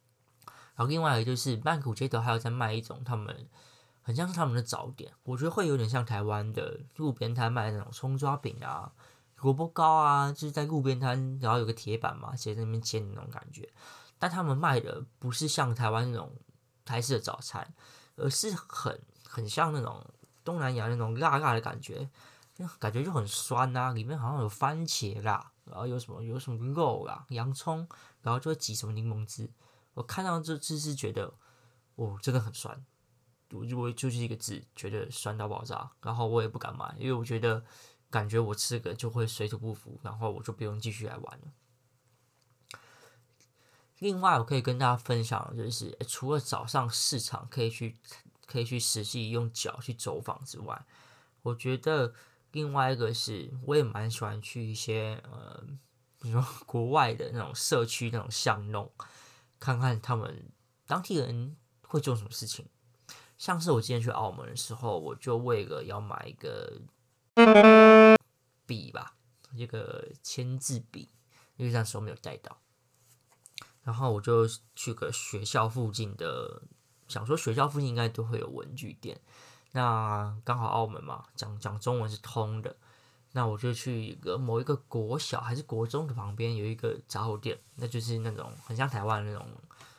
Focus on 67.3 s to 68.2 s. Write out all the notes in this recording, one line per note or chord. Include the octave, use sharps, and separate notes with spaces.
A#3
A3
G#3
A3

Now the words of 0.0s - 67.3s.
然后另外一个就是曼谷街头还有在卖一种他们很像是他们的早点，我觉得会有点像台湾的路边摊卖那种葱抓饼啊、萝卜糕啊，就是在路边摊，然后有个铁板嘛，直接在那边煎的那种感觉。但他们卖的不是像台湾那种台式的早餐，而是很很像那种东南亚那种辣辣的感觉，感觉就很酸啊，里面好像有番茄啦，然后有什么有什么肉啦、洋葱，然后就会挤什么柠檬汁。我看到这次是觉得，哦，真的很酸，我就我就是一个字，觉得酸到爆炸。然后我也不敢买，因为我觉得感觉我吃个就会水土不服，然后我就不用继续来玩了。另外，我可以跟大家分享就是，除了早上市场可以去可以去实际用脚去走访之外，我觉得另外一个是，我也蛮喜欢去一些呃，比如说国外的那种社区那种巷弄。看看他们当地人会做什么事情，像是我之前去澳门的时候，我就为了要买一个